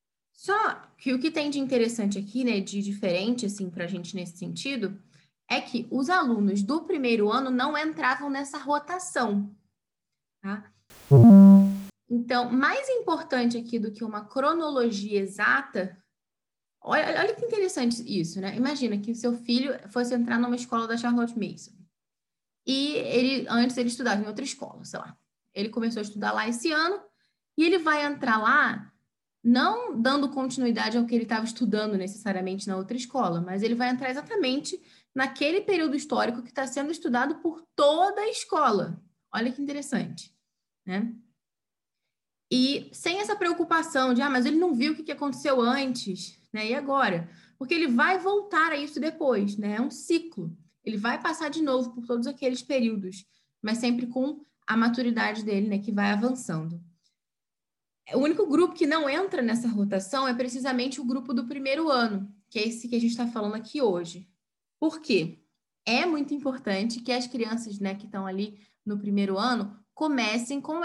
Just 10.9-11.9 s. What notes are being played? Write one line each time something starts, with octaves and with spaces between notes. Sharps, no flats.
C#3
A#2
A#3
G3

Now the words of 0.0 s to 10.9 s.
Só que o que tem de interessante aqui, né, de diferente, assim, para a gente nesse sentido, é que os alunos do primeiro ano não entravam nessa rotação. Tá?